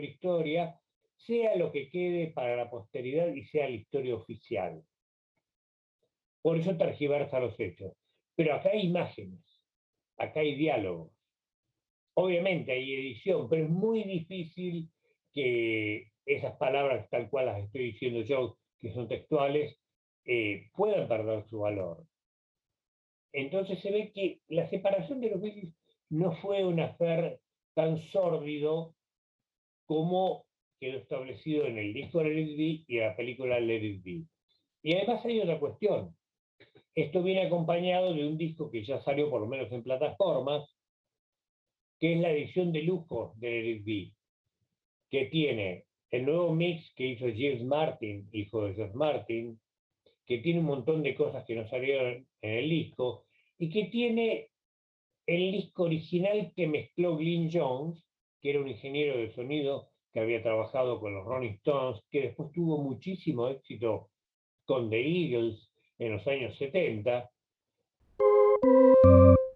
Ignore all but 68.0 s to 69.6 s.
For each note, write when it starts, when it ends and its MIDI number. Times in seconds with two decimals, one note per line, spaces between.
68.20 68.54 68
68.20 68.56 72
68.63 68.94 60
68.63 68.94 71
68.63 69.47 72
69.04 69.35 42
69.04 69.35 60
69.04 69.35 74